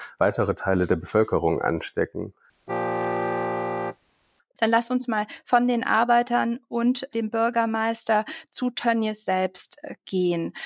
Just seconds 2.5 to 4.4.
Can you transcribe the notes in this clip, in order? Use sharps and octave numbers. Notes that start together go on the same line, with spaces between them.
A#2 F3 G4